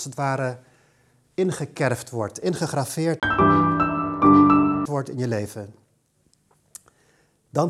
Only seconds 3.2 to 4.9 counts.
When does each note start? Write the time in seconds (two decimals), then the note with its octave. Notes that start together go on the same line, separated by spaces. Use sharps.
3.23 G6
3.30 E6
3.39 G2 E3 G3 D6
3.80 E6
4.22 G2 D3 G3 D6
4.50 E6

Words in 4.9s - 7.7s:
wordt in je leven. Dan